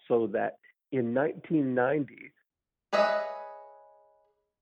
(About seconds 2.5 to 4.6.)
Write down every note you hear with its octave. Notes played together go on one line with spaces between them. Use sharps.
G#4 B4 C#5 D#5 E5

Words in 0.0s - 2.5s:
so that in 1990